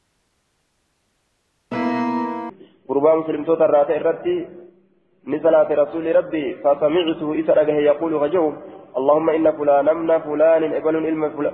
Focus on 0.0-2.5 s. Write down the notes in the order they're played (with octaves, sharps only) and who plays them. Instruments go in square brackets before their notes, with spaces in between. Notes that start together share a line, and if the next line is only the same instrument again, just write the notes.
[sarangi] A#3 [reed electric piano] B3 [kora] E4 B4 E5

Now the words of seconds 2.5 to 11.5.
قربا مسلم توتا راتي الرتي نزلت رسول ربي فسمعته إسرقه يقول غجو اللهم إن فلانا من فلان إبل إلم